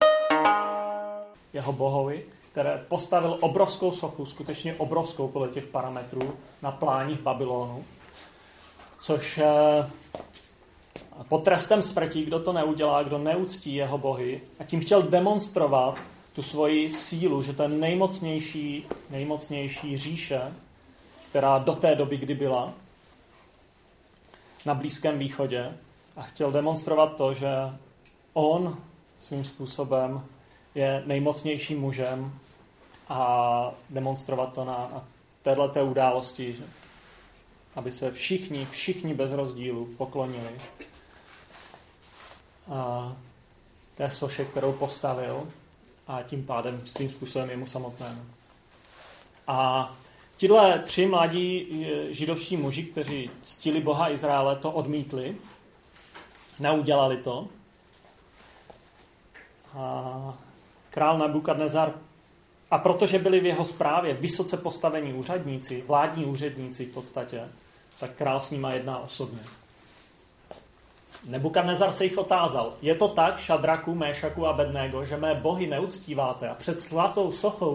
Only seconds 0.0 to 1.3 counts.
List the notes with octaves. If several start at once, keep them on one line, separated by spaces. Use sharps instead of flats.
D#5
D#3
G#3